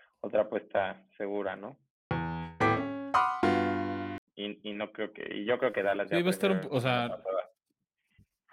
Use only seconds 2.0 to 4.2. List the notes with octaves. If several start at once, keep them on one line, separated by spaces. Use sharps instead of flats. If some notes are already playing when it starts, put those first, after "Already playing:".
E2
D#1 A2 B3 G5 D6 B6
C#4
F#5 B5 C6 D6 D#6 F6
G2 B3 F4 F#4